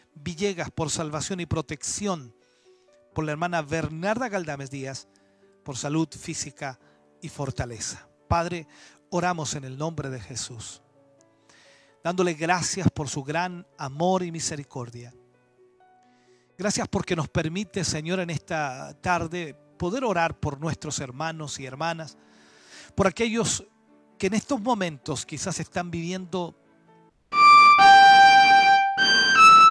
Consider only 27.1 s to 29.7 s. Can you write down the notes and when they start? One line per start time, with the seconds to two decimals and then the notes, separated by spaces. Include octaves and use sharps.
27.34 D6
27.80 G5
29.00 G6
29.37 E6